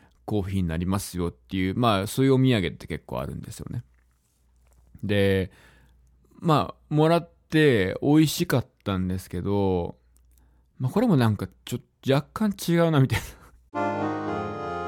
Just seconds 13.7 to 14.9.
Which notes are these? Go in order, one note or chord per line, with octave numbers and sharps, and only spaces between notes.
G#2 D4 F4
D#3
D#4 F#4
G#2
F2 F4 G#4
D3
F2